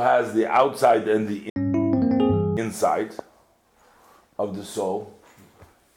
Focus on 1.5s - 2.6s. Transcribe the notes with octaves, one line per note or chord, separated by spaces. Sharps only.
G#2 G3 C#4
E4
G2 F3 C4
A#3
C4
G#4
G2 E3 G3